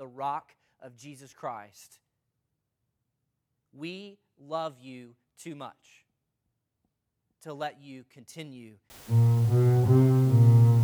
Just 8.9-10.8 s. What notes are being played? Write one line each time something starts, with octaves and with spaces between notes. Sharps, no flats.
A#2
B2
C3
A#2